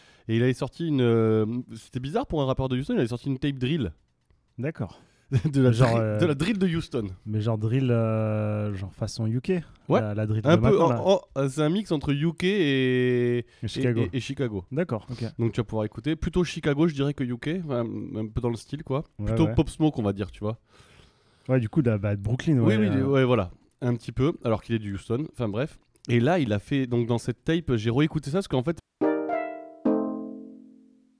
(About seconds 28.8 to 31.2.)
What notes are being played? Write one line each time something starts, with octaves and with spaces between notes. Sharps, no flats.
D#4 G4 A#4 D5
E5 F5
A3 C4 D#4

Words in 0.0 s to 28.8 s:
Et il avait sorti une. euh, C'était bizarre pour un rappeur de Houston, il avait sorti une tape drill. D'accord. de, la Genre, drill, euh, de la drill de Houston. Mais genre drill, euh, genre façon UK. Ouais. La, la drill Un de peu. en- euh, c'est un mix entre UK et, et- Chicago. et- et Chicago. D'accord. Ok. Donc tu vas pouvoir écouter. Plutôt Chicago, je dirais que UK. enfin, un peu dans le style, quoi. Ouais, Plutôt ouais. Pop Smoke, on va dire, tu vois. Ouais, du coup, là, bah, Brooklyn. oui, Ouais, oui, euh, ouais, voilà. Un petit peu, alors qu'il est du Houston. Enfin bref. Et là, il a fait, donc dans cette tape, j'ai réécouté ça parce qu'en fait,